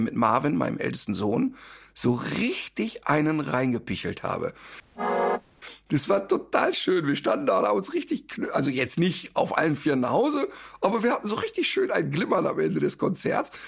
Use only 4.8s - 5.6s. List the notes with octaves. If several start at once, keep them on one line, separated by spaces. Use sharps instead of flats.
F#3 G#3 A#3 B3 G#4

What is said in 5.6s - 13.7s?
Das war total schön. Wir standen da, da uns richtig, also jetzt nicht auf allen Vieren nach Hause, aber wir hatten so richtig schön ein Glimmern am Ende des Konzerts.